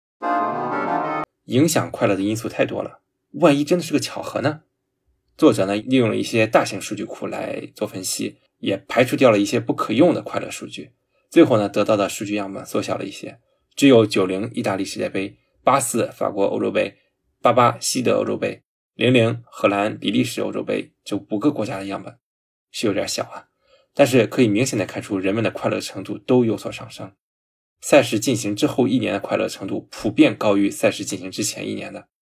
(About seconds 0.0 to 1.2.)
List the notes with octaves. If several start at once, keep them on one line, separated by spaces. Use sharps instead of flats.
A#3 D4 D#4 F4 G#4 C5
B2 A3
B2 D#3 B3
G3 C#4 D4 G4 A4 A#4
E3 F#3 D4 D#4 F4
D#3 A4 D#5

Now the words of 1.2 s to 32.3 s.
影响快乐的因素太多了。万一真的是个巧合呢？作者呢利用了一些大型数据库来做分析，也排除掉了一些不可用的快乐数据。最后呢得到的数据样本缩小了一些，只有九零意大利世界杯、八四法国欧洲杯、八八西德欧洲杯、零零荷兰比利时欧洲杯这五个国家的样本，是有点小啊。但是可以明显的看出人们的快乐程度都有所上升。赛事进行之后一年的快乐程度普遍高于赛事进行之前一年的。